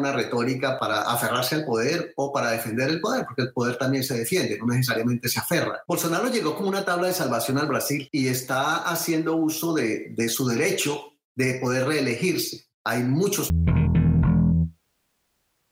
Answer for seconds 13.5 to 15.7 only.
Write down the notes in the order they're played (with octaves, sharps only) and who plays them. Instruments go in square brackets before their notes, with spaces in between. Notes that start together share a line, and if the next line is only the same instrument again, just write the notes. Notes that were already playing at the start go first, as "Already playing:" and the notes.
Already playing: [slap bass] E2
E1 E3
D#3
E2 D#3
E1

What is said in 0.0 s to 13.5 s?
una retórica para aferrarse al poder o para defender el poder, porque el poder también se defiende, no necesariamente se aferra. Bolsonaro llegó como una tabla de salvación al Brasil y está haciendo uso de, de su derecho de poder reelegirse. Hay muchos